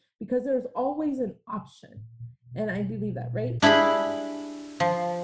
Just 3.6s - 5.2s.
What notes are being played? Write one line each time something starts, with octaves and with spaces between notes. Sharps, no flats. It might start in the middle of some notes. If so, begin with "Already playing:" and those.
D4 E4 G4 G#4 B5
F3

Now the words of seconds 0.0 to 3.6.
Because there's always an option. And I believe that, right?